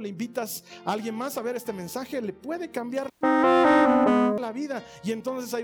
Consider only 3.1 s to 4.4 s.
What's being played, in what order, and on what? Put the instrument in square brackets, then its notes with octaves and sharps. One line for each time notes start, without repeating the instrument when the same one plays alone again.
[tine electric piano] C4 [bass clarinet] D#4
[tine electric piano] C4 [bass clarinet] F4
[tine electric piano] D4 [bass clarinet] D#4
[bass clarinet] B3
[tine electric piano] G#3 [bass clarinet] B3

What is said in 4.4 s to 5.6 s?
la vida y entonces ahí